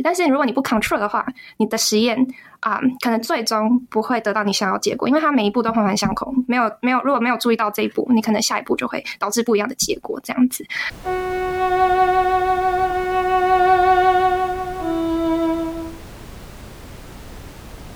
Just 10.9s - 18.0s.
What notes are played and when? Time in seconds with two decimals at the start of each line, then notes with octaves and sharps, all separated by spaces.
11.06 F#4
12.93 F#4
14.81 E4